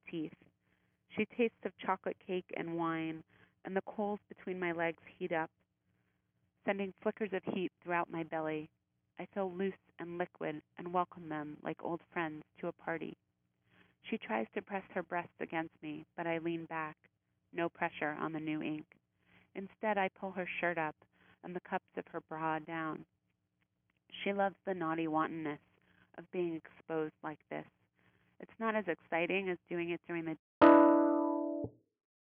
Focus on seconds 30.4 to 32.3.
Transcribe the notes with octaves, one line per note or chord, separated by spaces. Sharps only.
D4 E4 B4 D#5